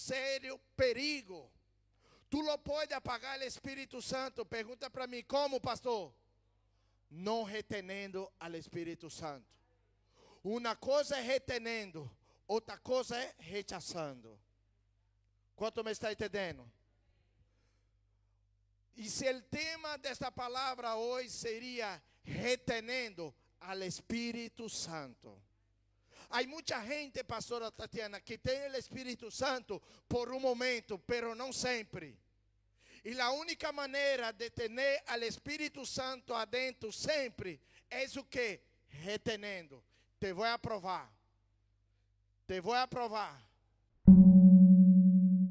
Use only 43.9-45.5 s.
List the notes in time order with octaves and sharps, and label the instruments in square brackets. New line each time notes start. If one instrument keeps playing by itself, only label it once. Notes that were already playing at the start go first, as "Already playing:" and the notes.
[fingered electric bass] F#3 G3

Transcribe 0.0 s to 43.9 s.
sério perigo. Tu não pode apagar o Espírito Santo. Pergunta para mim, como, pastor? Não retenendo ao Espírito Santo. Uma coisa é retenendo, outra coisa é rechaçando. Quanto me está entendendo? E se o tema desta palavra hoje seria retenendo ao Espírito Santo. Há muita gente, pastora Tatiana, que tem o Espírito Santo por um momento, pero não sempre. E a única maneira de ter o Espírito Santo adentro sempre é o que? Retenendo. Te vou aprovar. Te vou aprovar.